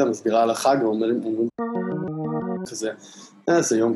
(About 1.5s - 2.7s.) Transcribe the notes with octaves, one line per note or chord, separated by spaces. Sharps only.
A#3
F#3
D#3
D#3
A#3
F#3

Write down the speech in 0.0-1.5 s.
מסבירה על החג, ואומרים